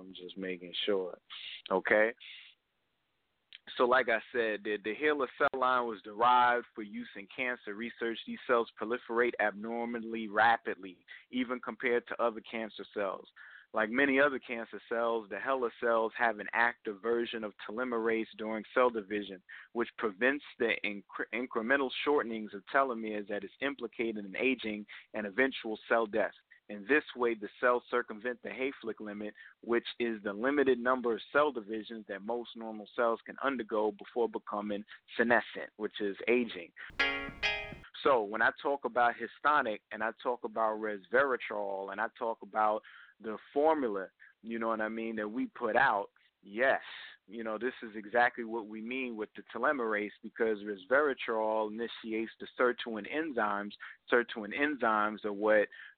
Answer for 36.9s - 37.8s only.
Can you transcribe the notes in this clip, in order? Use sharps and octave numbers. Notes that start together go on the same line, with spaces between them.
C#4 G#4 A#4 F5 G5 G#5
G#4 D#5 E5 G5 G#5 A#5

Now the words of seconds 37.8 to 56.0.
So when I talk about histonic and I talk about resveratrol and I talk about the formula, you know what I mean, that we put out, yes, you know, this is exactly what we mean with the telomerase because resveratrol initiates the sirtuin enzymes. Sirtuin enzymes are what